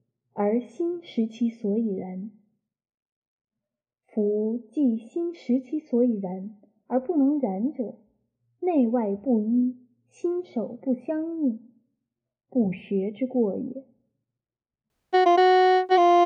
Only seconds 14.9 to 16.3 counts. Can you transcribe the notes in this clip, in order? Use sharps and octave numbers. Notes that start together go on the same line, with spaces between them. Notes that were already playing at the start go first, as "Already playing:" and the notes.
F#4
F4
F#4
F#4
F4